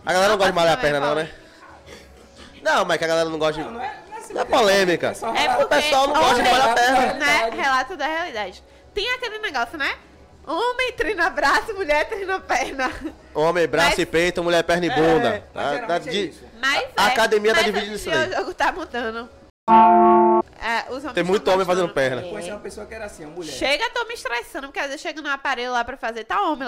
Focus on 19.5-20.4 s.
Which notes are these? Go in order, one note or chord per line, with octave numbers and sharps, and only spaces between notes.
A3 F4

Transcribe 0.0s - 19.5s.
A galera não gosta de malhar a perna, não, né? Não, mas que a galera não gosta de. Não, não é, não é, assim, Não é polêmica. É relato. porque o pessoal não gosta de homem, malhar a perna. Né? Relato da realidade. Tem aquele negócio, né? Homem treina braço, mulher treina perna. Homem, braço Mas- e peito, mulher, perna e bunda. mas Tá- geralmente tá é de- isso. Mas A é, academia tá mas nisso em dia aí. O jogo tá mudando.